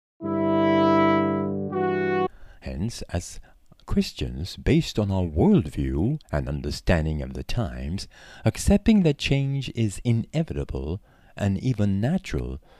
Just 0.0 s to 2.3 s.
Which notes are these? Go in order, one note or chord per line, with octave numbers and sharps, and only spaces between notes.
G2 D3 E4
G2 E3 F#4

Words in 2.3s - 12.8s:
Hence, as Christians, based on our worldview and understanding of the times, accepting that change is inevitable and even natural